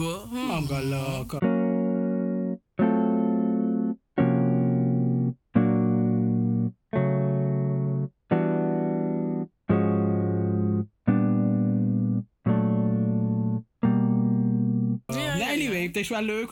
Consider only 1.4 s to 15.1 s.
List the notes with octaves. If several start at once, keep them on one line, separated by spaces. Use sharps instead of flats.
F#3 A#3 C#4
F#3 A3 C4 F4 A4
C3 F3 A#3 C#4 F#4
A#2 F#3 A#3 D4 F#4
C#3 F#3 A3
E3 G3 B3 D4 F#4
G#2 F3 G#3 C#4 F#4
A#2 G3 B3 D4
A#2 F#3 A3 D4
B2 G3 A#3